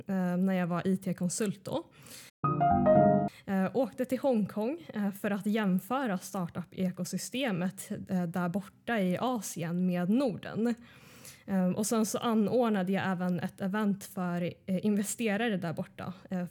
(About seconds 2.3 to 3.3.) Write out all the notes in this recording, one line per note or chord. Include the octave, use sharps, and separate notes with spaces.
D3 F3 D#6
F5
G1 G5
D#5
G2 D3 G#3 D#4 F5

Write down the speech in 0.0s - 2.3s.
när jag var IT-konsult då.